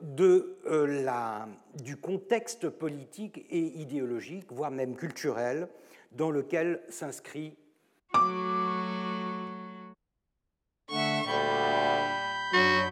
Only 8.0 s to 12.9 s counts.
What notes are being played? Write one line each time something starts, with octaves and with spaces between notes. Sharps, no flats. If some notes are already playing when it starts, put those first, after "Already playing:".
F#3 A3 F#4 D6
D3 A3 E5 F#5 C#6
D2 A#2 D3 G3 B5 G6
F#2 F#3 D4 F#4 C#5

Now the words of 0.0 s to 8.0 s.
euh, du contexte politique et idéologique, voire même culturel, dans lequel s'inscrit